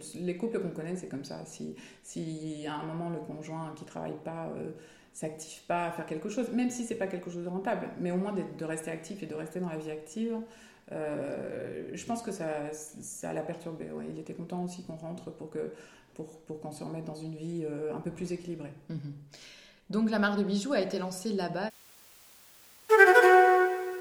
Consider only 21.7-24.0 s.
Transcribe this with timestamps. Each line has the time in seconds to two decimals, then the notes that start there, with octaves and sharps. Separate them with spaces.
22.90 A4
22.98 G4
23.06 F#4
23.14 B4
23.22 F#4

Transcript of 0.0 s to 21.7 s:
Les couples qu'on connaît, c'est comme ça. Si, si à un moment le conjoint qui travaille pas s'active pas à faire quelque chose, même si c'est pas quelque chose de rentable, mais au moins de rester actif et de rester dans la vie active, je pense que ça, ça l'a perturbé. Ouais. Il était content aussi qu'on rentre pour que pour, pour qu'on se remette dans une vie un peu plus équilibrée. Mhm. Donc la marque de bijoux a été lancée là-bas.